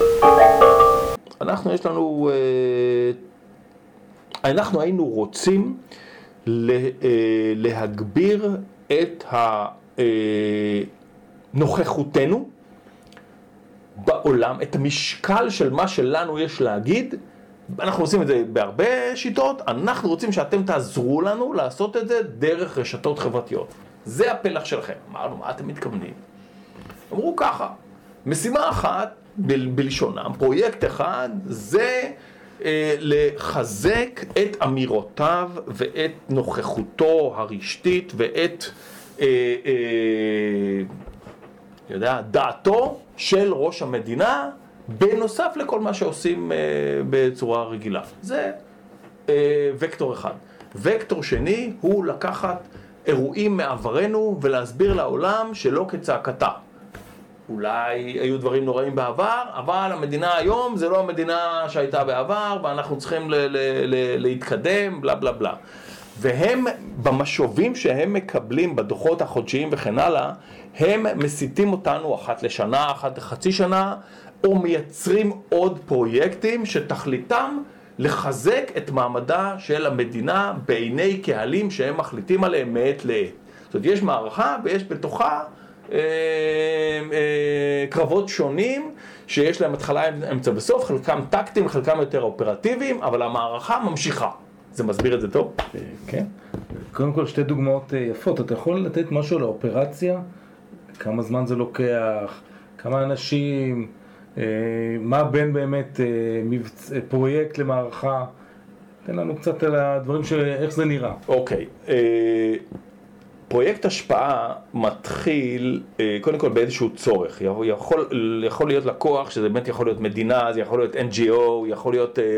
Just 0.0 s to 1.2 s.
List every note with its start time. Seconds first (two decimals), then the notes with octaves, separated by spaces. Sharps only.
0.01 A#4
0.22 C#4 A4 A#4 D5 G#5 C#6
0.38 D5 E5 G5
0.61 A#4 C5 D5 C#6 D6
0.79 A#4 D6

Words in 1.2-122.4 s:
אנחנו, יש לנו אנחנו היינו רוצים אה, להגביר את נוכחותנו בעולם, את המשקל של מה שלנו יש להגיד, אנחנו עושים את זה בהרבה שיטות, אנחנו רוצים שאתם תעזרו לנו לעשות את זה דרך רשתות חברתיות. זה הפלח שלכם. אמרנו, מה אתם מתכוונים? אמרו ככה, משימה אחת, בלשונם, פרויקט אחד, זה אה, לחזק את אמירותיו ואת נוכחותו הרשתית ואת, אה, אה, יודע, דעתו של ראש המדינה בנוסף לכל מה שעושים אה, בצורה רגילה. זה אה, וקטור אחד. וקטור שני הוא לקחת אירועים מעברנו ולהסביר לעולם שלא כצעקתה. אולי היו דברים נוראים בעבר, אבל המדינה היום זה לא המדינה שהייתה בעבר, ואנחנו צריכים ל- ל- ל- להתקדם, בלה בלה בלה. והם, במשובים שהם מקבלים בדוחות החודשיים וכן הלאה, הם מסיתים אותנו אחת לשנה, אחת לחצי שנה, או מייצרים עוד פרויקטים שתכליתם לחזק את מעמדה של המדינה בעיני קהלים שהם מחליטים עליהם מעת לעת. זאת אומרת, יש מערכה ויש בתוכה קרבות שונים שיש להם התחלה, אמצע וסוף, חלקם טקטיים, חלקם יותר אופרטיביים, אבל המערכה ממשיכה. זה מסביר את זה טוב? אה, כן. קודם כל שתי דוגמאות יפות. אתה יכול לתת משהו לאופרציה? כמה זמן זה לוקח? כמה אנשים? מה בין באמת. פרויקט למערכה? תן לנו קצת על הדברים, של איך זה נראה. אוקיי. Okay. פרויקט השפעה מתחיל אה, קודם כל באיזשהו צורך, יכול, יכול להיות לקוח שזה באמת יכול להיות מדינה, זה יכול להיות NGO, יכול להיות אה,